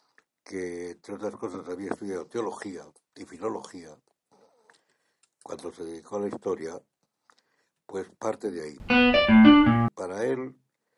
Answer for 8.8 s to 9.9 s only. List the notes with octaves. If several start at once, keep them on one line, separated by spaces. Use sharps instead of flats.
B3
D5
A2
D4
A#2